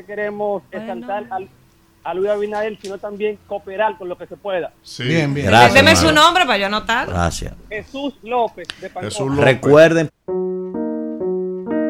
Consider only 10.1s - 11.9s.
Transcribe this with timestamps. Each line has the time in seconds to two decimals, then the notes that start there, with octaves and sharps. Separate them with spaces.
10.28 F#3
10.74 A#3 D#4
11.20 F#3
11.66 A#3 D#4